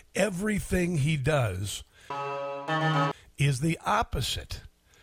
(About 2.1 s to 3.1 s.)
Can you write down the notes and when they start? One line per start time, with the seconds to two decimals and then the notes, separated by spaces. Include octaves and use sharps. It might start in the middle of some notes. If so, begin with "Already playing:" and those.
Already playing: C#3
2.68 D#3
2.81 D#3
2.94 C#3